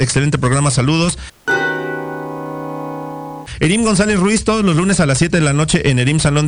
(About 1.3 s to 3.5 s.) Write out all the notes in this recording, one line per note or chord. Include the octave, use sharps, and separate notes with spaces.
D#3 B3 C#4 F#4 G4 A#4 F#6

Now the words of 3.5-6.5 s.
Erim González Ruiz, todos los lunes a las 7 de la noche en Erim Salón,